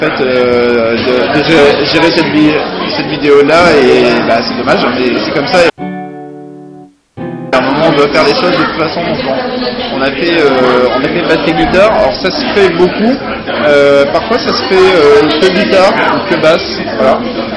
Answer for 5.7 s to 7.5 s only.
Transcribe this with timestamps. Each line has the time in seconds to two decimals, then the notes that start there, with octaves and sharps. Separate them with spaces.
5.78 D3 F#3 D4 A4
7.17 C3 E3 F3 B3 D#4 F4